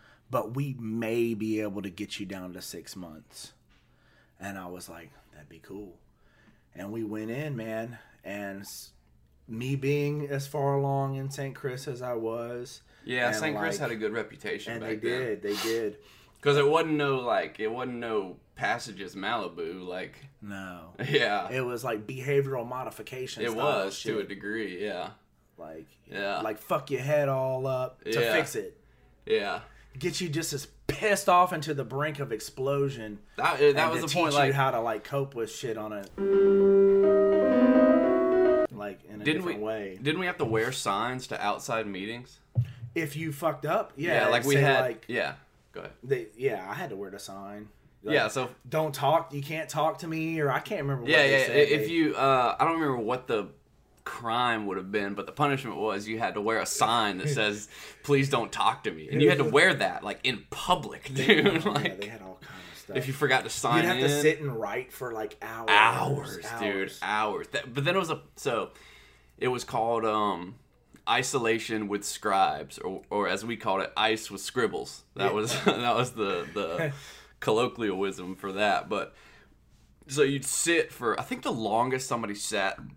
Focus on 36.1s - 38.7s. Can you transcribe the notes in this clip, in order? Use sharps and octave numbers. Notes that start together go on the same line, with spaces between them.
G3
G3
G3
G3
D#4
D#4
C4
B3
C4
D#4
E4
F#4
F#4
D#4